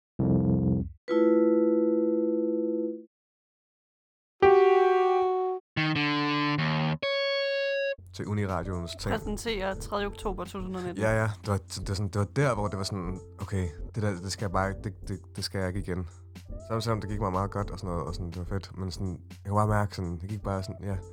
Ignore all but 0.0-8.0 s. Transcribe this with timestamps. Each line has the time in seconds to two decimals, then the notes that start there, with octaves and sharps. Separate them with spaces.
0.19 C2 F2
1.08 A3 E4 F4 B4
4.42 F#4 G4
5.77 D#3
5.96 D3
6.58 D#2
7.03 C#5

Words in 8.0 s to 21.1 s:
til Uniradioens ting. Præsenterer 3. oktober 2019. Ja, ja. Det var, det, var sådan, det var der, hvor det var sådan, okay, det der, det skal jeg bare, det, det, det skal jeg ikke igen. Selvom, selvom det gik mig meget godt og sådan noget, og sådan, det var fedt. Men sådan, jeg kunne bare mærke sådan, det gik bare sådan, ja,